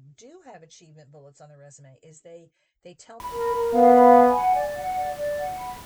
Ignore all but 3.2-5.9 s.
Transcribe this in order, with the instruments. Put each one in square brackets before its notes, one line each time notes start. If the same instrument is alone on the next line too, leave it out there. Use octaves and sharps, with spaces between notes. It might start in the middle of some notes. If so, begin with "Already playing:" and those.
Already playing: [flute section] B5
A#4
A#4
[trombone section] B3 [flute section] F5
[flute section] B5
G#5
F#5
D5
F#5
D5
D5
F#5
B5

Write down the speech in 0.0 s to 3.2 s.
do have achievement bullets on their resume is they they tell